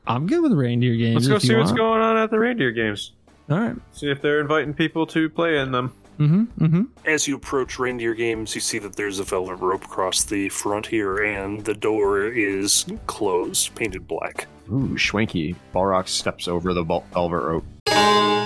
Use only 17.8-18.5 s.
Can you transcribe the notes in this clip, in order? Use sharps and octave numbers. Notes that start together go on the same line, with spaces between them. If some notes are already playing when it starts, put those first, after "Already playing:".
G#3 D#4 G#4